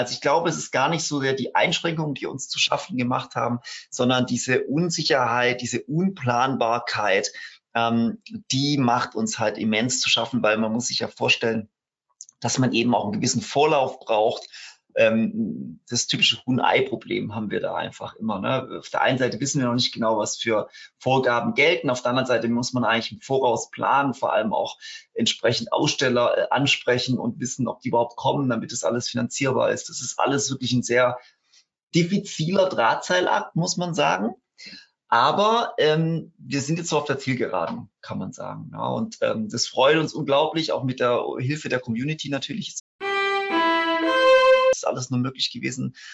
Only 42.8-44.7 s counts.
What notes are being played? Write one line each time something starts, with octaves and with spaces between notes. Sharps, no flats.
G4
E4
C5